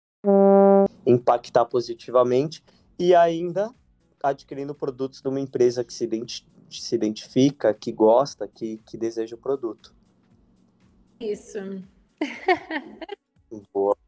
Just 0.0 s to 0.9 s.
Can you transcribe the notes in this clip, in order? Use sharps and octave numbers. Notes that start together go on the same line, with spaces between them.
G3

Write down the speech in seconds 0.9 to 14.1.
impactar positivamente e ainda adquirindo produtos de uma empresa que se, identi se identifica, que gosta, que, que deseja o produto. Isso. Boa.